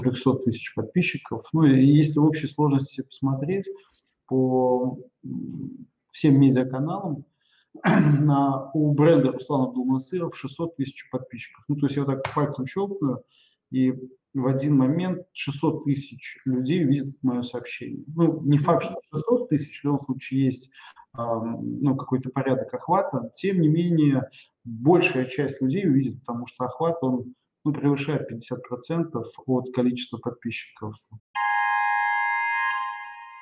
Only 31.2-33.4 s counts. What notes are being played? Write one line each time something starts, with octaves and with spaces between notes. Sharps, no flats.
G#5 A#5 C6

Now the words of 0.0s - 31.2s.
300 тысяч подписчиков. Ну и если в общей сложности посмотреть по всем медиаканалам, на, у бренда Руслана Абдулнасыров 600 тысяч подписчиков. Ну, то есть я вот так пальцем щелкаю, и в один момент 600 тысяч людей видят мое сообщение. Ну, не факт, что 600 тысяч, в любом случае есть э, ну, какой-то порядок охвата, тем не менее большая часть людей увидит, потому что охват, он ну, превышает 50% от количества подписчиков.